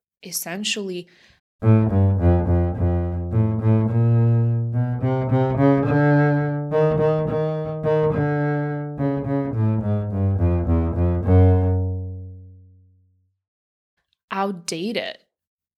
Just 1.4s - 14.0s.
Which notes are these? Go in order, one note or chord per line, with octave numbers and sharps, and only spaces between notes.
A2
G2
F2
F2
F2
A2
A2
A#2
B2
C3
C3
C#3
D3
D#3
D#3
D#3
D#3
D3
C#3
C#3
A2
G#2
G2
F2
E2
F2
F#2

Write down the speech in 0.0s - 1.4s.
essentially